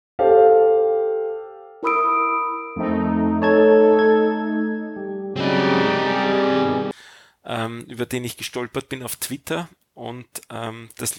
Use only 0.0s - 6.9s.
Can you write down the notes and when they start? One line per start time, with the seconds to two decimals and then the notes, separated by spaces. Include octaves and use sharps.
0.19 G4 A4 C5 F5
1.83 E4 A#4 B5 D#6 E6 D7
2.76 F2 A3 C4 D#4
3.42 A4 C#5 A5 G#6
3.99 G#6
4.96 G3
5.36 C#3 F#3 G#3 C4 D#4 G4 D5 D#5
6.07 G3 G#4
6.47 B2 D#3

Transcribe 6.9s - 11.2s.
ähm, über den ich gestolpert bin auf Twitter. Und ähm, das